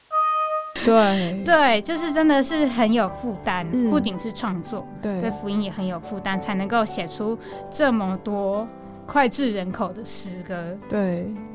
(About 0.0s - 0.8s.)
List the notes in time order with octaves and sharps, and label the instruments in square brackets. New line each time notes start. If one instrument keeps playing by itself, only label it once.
[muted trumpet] D#5